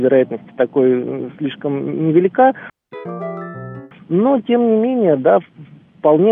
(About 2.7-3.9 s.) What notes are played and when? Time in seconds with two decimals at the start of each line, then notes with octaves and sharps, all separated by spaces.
2.93 E4 G#4 B4
3.05 F3 A#3 F4 D5 D6
3.20 G4 G#4 A#4 E5
3.37 E6 A6
3.54 B1 C3
3.75 C#4